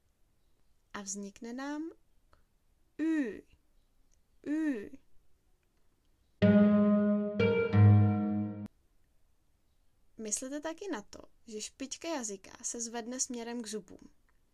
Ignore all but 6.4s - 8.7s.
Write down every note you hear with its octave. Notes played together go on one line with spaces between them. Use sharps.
G#3
A#4
G#2